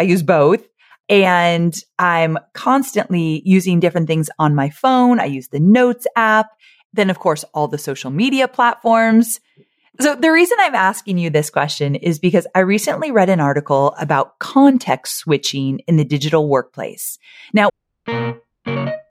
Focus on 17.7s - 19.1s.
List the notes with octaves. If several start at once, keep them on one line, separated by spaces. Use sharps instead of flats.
B2 A#3 A#4
C#3 F#3 A#3 A#4
C#5
D#5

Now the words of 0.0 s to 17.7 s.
use both. And I'm constantly using different things on my phone. I use the Notes app. Then, of course, all the social media platforms. So the reason I'm asking you this question is because I recently read an article about context switching in the digital workplace. Now,